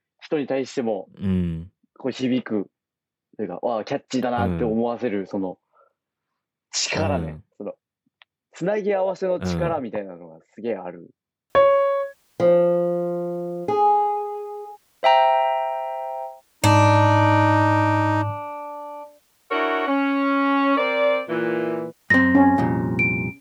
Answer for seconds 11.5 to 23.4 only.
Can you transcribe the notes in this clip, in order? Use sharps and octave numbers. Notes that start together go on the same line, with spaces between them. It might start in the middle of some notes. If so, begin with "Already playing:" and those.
C#5
F3
G#4
C5 E5 G5 A#5
G#2 D4 D#4
D4 E4 F#4 A#4 C#5 F#5
C#4
C4 A#4 C5 D5
A#2 E3
F#2 C4 A#6
C#4
C2 F2 A#2
D7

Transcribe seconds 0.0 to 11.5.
人に対しても、うん。こう響く、というか、わあ、キャッチーだなって思わせる、その、力ね、うんその、つなぎ合わせの力うんみたいなのがすげえある